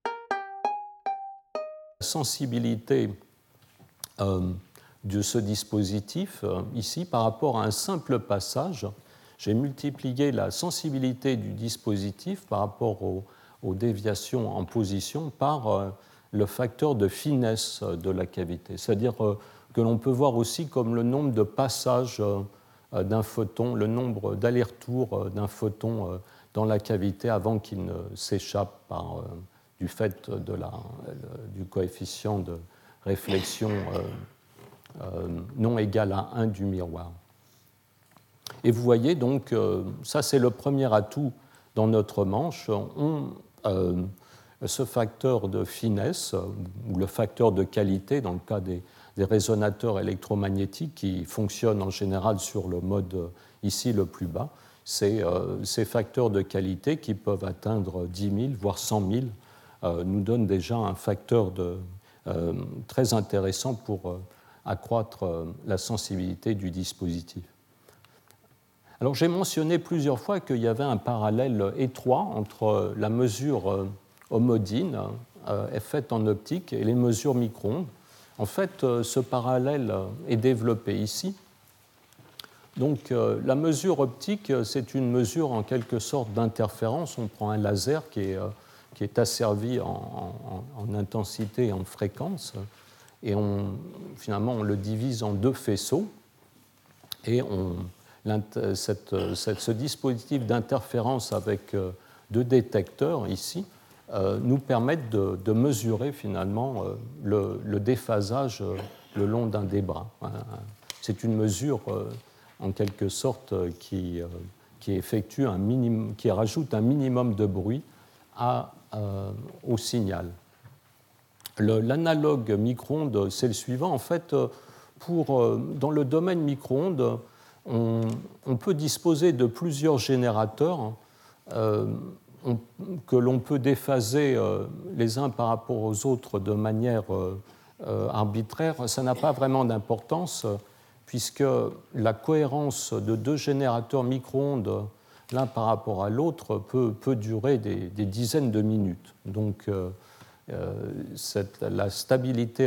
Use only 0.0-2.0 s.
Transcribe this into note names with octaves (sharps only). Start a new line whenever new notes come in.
A#4
G4
G#5
G5
D#5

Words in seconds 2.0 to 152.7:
sensibilité de ce dispositif ici par rapport à un simple passage j'ai multiplié la sensibilité du dispositif par rapport aux, déviations en position par euh, le facteur de finesse de la cavité. C'est-à-dire euh, que l'on peut voir aussi comme le nombre de passages euh, d'un photon, le nombre d'allers-retours d'un photon dans la cavité avant qu'il ne s'échappe par, du fait du coefficient de réflexion non égal à 1 du miroir. Et vous voyez donc, euh, ça c'est le premier atout dans notre manche. On, euh, ce facteur de finesse, ou le facteur de qualité dans le cas des, résonateurs électromagnétiques qui fonctionnent en général sur le mode ici le plus bas, c'est euh, ces facteurs de qualité qui peuvent atteindre 10 000, voire 100 000, nous donnent déjà un facteur de, très intéressant pour accroître la sensibilité du dispositif. Alors j'ai mentionné plusieurs fois qu'il y avait un parallèle étroit entre la mesure homodine faite en optique et les mesures micro-ondes. En fait, ce parallèle est développé ici. Donc la mesure optique, c'est une mesure en quelque sorte d'interférence. On prend un laser qui est qui est asservi en, intensité et en fréquence. Et on, finalement, on le divise en deux faisceaux. Et on, cette, ce dispositif d'interférence avec euh, deux détecteurs ici euh, nous permettent de, mesurer finalement euh, le, déphasage le long d'un des bras. Hein. C'est une mesure en quelque sorte qui, qui, effectue un minimum, qui rajoute un minimum de bruit à au signal. L'analogue micro-ondes, c'est le suivant. En fait, euh, pour, euh, dans le domaine micro-ondes, on, peut disposer de plusieurs générateurs que l'on peut déphaser les uns par rapport aux autres de manière arbitraire. Ça n'a pas vraiment d'importance puisque la cohérence de deux générateurs micro-ondes l'un par rapport à l'autre peut, durer des, dizaines de minutes. Donc euh, euh, la stabilité